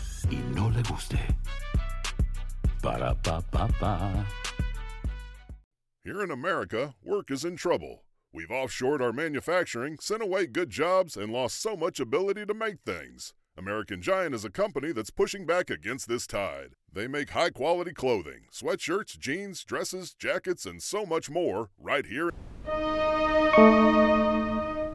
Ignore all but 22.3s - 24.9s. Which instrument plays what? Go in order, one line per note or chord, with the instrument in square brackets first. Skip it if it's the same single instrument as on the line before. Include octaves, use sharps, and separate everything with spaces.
[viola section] D#4 D#5
[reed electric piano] A3 C#6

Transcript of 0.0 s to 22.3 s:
y no le guste. Para pa pa pa. Here in America, work is in trouble. We've offshored our manufacturing, sent away good jobs, and lost so much ability to make things. American Giant is a company that's pushing back against this tide. They make high quality clothing, sweatshirts, jeans, dresses, jackets, and so much more right here